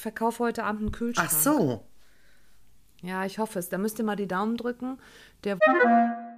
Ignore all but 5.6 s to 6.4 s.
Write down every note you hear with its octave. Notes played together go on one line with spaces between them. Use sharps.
D#5
C4
F4
B4
A#3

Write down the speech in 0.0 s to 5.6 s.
verkaufe heute Abend einen Kühlschrank. ach so. Ja, ich hoffe es. Da müsst ihr mal die Daumen drücken. Der